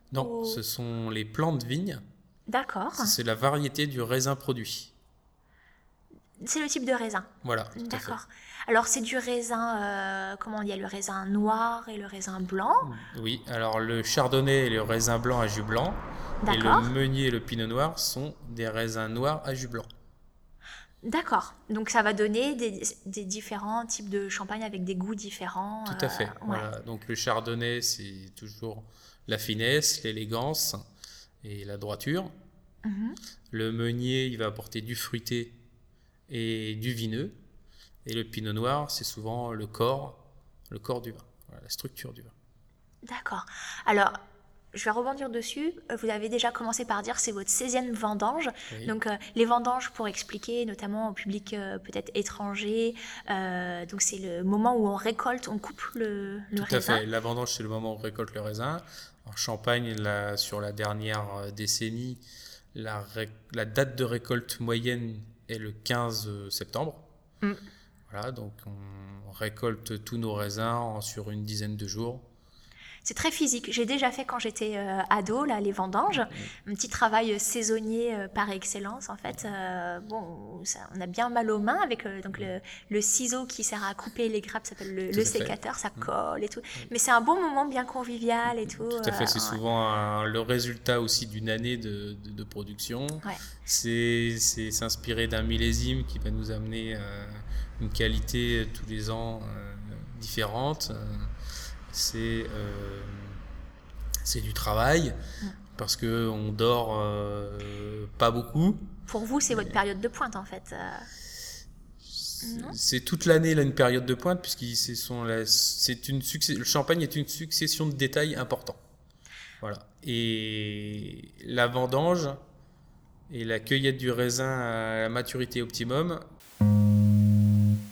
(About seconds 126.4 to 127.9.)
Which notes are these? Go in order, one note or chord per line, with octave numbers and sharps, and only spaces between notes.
G#2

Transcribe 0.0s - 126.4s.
Non, ce sont les plantes de vigne. D'accord. C'est la variété du raisin produit. C'est le type de raisin. Voilà. D'accord. Alors, c'est du raisin, euh, comment on dit, le raisin noir et le raisin blanc Oui, alors le chardonnay et le raisin blanc à jus blanc. Et le meunier et le pinot noir sont des raisins noirs à jus blanc. D'accord. Donc ça va donner des, différents types de champagne avec des goûts différents. Tout à fait. Euh, Donc le chardonnay, c'est toujours la finesse, l'élégance et la droiture. Mhm. Le meunier, il va apporter du fruité et du vineux. Et le pinot noir, c'est souvent le corps, le corps du vin, la structure du vin. D'accord. Alors, je vais rebondir dessus. Euh, vous avez déjà commencé par dire c'est votre 16e vendange. Donc euh, les vendanges, pour expliquer notamment au public euh, peut-être étranger, donc c'est le moment où on récolte, on coupe le, le Tout à fait. La vendange, c'est le moment où on récolte le raisin. En Champagne, sur la dernière décennie, la, la, date de récolte moyenne est le 15 septembre. Mm. Voilà, donc on récolte tous nos raisins sur une dizaine de jours. C'est très physique. J'ai déjà fait quand j'étais euh, ado, là, les vendanges. Un petit travail saisonnier euh, par excellence, en fait. Euh, bon, on a bien mal aux mains avec donc le, ciseau qui sert à couper les grappes, s'appelle le, sécateur, ça mm. colle et tout. Mais c'est un bon moment bien convivial et tout. Tout à fait, c'est souvent le résultat aussi d'une année de, production. C'est s'inspirer d'un millésime qui va nous amener une qualité tous les ans différente c'est euh, c'est du travail parce que on dort euh, pas beaucoup. Pour vous, c'est votre période de pointe en fait. Euh. C'est toute l'année là une période de pointe puisque c'est une le champagne est une succession de détails importants. Voilà. Et la vendange et la cueillette du raisin à la maturité optimum